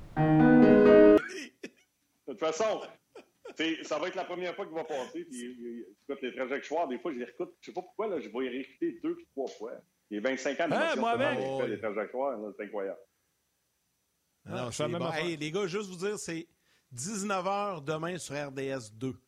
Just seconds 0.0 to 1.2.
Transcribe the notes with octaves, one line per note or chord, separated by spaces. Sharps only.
D#3
B3
G#3
D#4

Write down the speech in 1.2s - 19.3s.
de toute façon, ça va être la première fois qu'il va passer. Puis, écoute, les trajectoires, des fois, je les réécoute. Je ne sais pas pourquoi, là, je vais y réécouter deux ou trois fois. Il y a 25 ans de ah, moi avec. Oh, les trajectoires, c'est incroyable. Ah, non, c'est bon. hey, les gars, juste vous dire, c'est 19h demain sur RDS 2.